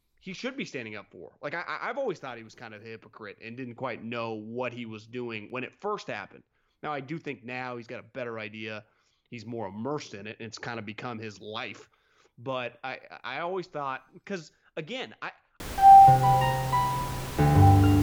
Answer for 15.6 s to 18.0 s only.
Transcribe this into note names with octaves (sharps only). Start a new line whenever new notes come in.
G5
C3
B5
A#5
B5
D2
G2
F6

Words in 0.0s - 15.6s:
he should be standing up for. Like I, i've always thought he was kind of a hypocrite and didn't quite know what he was doing when it first happened. Now i do think now he's got a better idea. He's more immersed in it and it's kind of become his life. But i i always thought because again i